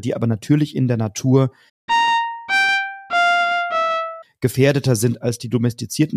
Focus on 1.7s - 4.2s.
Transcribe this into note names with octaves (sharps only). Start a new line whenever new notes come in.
A#5
G5
F5
E5